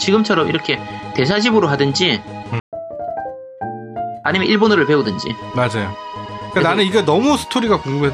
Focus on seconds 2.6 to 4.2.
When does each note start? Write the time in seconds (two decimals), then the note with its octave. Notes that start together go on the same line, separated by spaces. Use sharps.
2.73 E5
2.90 D5
2.99 F5
3.08 E5
3.17 G5
3.25 C5
3.61 A#2 A3 D4 F4 G5
3.96 F5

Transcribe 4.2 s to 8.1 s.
아니면 일본어를 배우든지. 맞아요. 그러니까 나는 이게 너무 스토리가 궁금해.